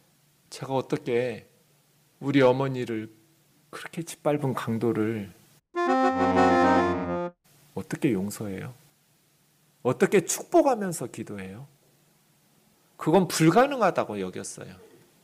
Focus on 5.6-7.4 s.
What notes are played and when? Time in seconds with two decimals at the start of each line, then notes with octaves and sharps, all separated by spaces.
5.76 F4
5.87 C4 F#4
6.03 F#4
6.12 F#2
6.20 F#4
6.35 C4 F#4
6.49 F4
6.59 F#2 D#4
6.76 F4
6.83 F2
7.07 F3